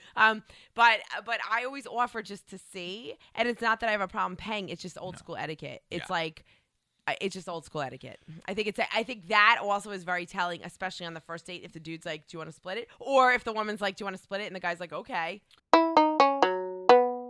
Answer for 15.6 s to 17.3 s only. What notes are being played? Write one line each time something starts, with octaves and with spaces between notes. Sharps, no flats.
E4
D#4
C#4
F#3
B3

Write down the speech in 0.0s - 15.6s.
Um, but but I always offer just to see, and it's not that I have a problem paying. It's just old No. school etiquette. It's Yeah. like. It's just old school etiquette. I think it's. I think that also is very telling, especially on the first date. If the dude's like, "Do you want to split it?" or if the woman's like, "Do you want to split it?" and the guy's like, "Okay."